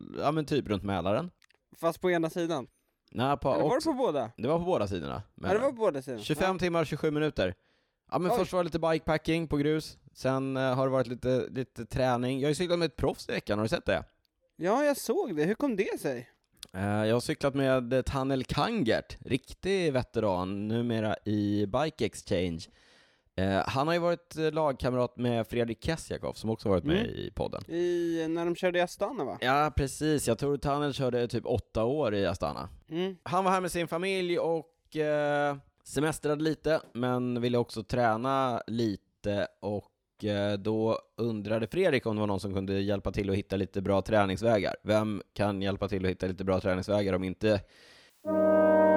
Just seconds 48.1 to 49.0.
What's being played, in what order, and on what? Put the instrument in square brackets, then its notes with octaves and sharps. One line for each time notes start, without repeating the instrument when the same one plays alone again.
[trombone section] G2 G3 A#3 D#4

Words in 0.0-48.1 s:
ja men typ runt Mälaren. Fast på ena sidan? Nej, på, Eller var det på båda? Det var på båda sidorna. Ja, det var på båda sidorna. 25 ja. timmar, 27 minuter. Ja men Oj. först var det lite bikepacking på grus, sen uh, har det varit lite, lite träning. Jag har ju cyklat med ett proffs i veckan, har du sett det? Ja, jag såg det. Hur kom det sig? Uh, jag har cyklat med Tanel Kangert, riktig veteran, numera i Bike Exchange. Uh, han har ju varit lagkamrat med Fredrik Kesjakov som också varit med mm. i podden. I, när de körde i Astana va? Ja, precis. Jag tror Tanel körde typ åtta år i Astana. Mm. Han var här med sin familj och semestrade lite, men ville också träna lite och eh, då undrade Fredrik om det var någon som kunde hjälpa till att hitta lite bra träningsvägar. Vem kan hjälpa till att hitta lite bra träningsvägar om inte